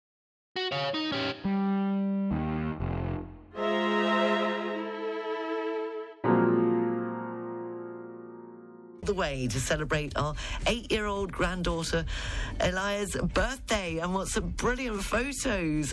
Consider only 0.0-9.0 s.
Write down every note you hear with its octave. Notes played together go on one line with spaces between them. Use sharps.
F#4
C#5 F5
D#4
C#4 G4
G3
D#2
F1
G#3 F4 G#4 C5 E5 A#5
E4 A4
A#2 F3 F#3 G#3 A#3 C4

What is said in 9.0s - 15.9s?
the way to celebrate our eight-year-old granddaughter Elia's birthday, and what some brilliant photos!